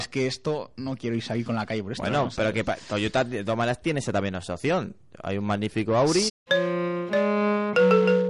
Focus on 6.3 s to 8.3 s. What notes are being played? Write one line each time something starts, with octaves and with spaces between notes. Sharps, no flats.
F3 C#5
G#3 D5
F#3 B4
A4
B4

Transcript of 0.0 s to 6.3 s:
es que esto no quiero ir salir con la calle por esto. Bueno, ¿no? pero que pa- Toyota de todas maneras tiene esa también esa opción. Hay un magnífico Auris.